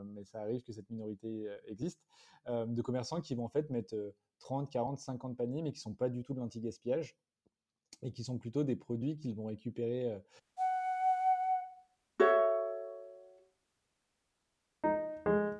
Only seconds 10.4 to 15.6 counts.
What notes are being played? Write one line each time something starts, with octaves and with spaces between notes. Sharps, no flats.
F#5
F#4 A4 C#5 E5
D#4
G#3